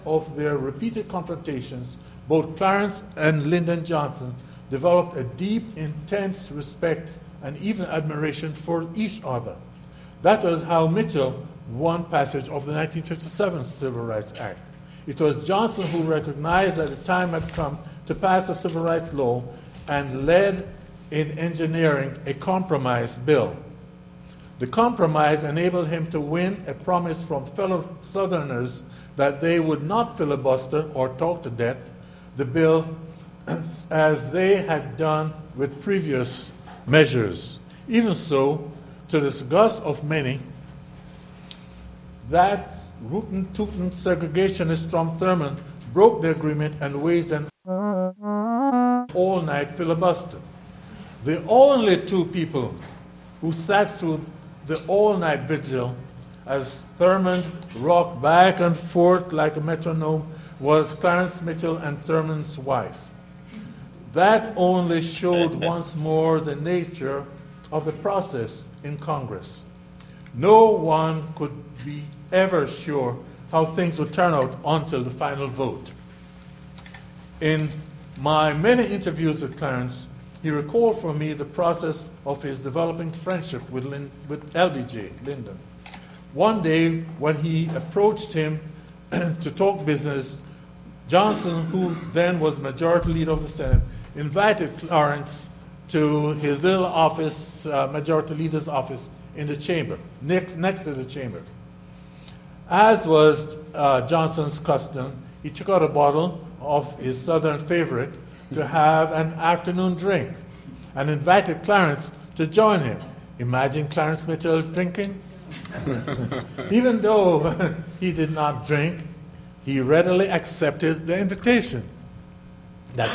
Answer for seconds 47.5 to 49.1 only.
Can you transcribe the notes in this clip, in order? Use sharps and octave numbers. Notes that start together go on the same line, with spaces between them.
F#3
G#3
F#3
G#3
A#3
C#4
B3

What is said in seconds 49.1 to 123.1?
all night filibuster. The only two people who sat through the all night vigil as Thurmond rocked back and forth like a metronome was Clarence Mitchell and Thurmond's wife. That only showed once more the nature of the process in Congress. No one could be ever sure how things would turn out until the final vote. In my many interviews with Clarence, he recalled for me the process of his developing friendship with, Lin- with LBJ, Lyndon. One day, when he approached him to talk business, Johnson, who then was majority leader of the Senate, invited Clarence to his little office, uh, majority leader's office in the chamber, next, next to the chamber. As was uh, Johnson's custom, he took out a bottle of his southern favorite to have an afternoon drink and invited Clarence to join him. Imagine Clarence Mitchell drinking. Even though he did not drink, he readily accepted the invitation. That